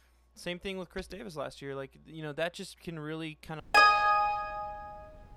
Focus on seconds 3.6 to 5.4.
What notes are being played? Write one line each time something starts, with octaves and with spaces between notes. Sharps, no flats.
D#5 G#5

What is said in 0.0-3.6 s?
same thing with Khris Davis last year like you know that just can really kind